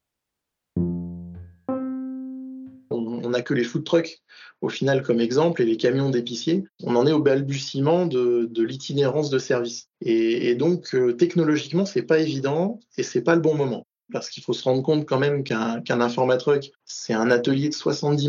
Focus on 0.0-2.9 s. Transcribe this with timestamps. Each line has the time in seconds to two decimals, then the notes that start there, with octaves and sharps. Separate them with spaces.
0.77 F2
1.69 C4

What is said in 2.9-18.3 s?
on n'a que les food trucks au final comme exemple et les camions d'épiciers. On en est au balbutiement de, de l'itinérance de service. Et, et donc euh, technologiquement c'est pas évident et c'est pas le bon moment parce qu'il faut se rendre compte quand même qu'un qu informatruck, c'est un atelier de 70